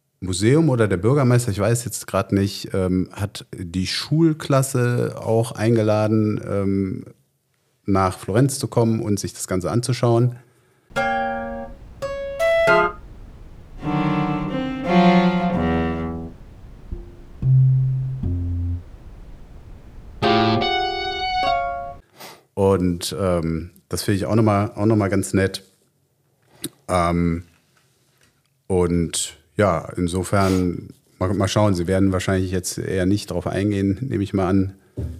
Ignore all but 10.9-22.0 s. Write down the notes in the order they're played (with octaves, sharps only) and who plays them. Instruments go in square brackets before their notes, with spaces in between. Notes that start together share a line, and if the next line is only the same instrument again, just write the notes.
[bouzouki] A#3 C#5 G5
C#5
[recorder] E5
[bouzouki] F3 G#3 F5
[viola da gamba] D3 D#3 F#3
C4
F3 F#3 F4
E2
[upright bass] F4
C3
F2
[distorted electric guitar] A2 [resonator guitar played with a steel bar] F4 G4 G#4
[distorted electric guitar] F#5
[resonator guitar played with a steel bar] C#5 F5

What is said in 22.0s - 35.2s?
Und ähm, das finde ich auch nochmal noch ganz nett. Ähm, und ja, insofern mal, mal schauen. Sie werden wahrscheinlich jetzt eher nicht drauf eingehen, nehme ich mal an,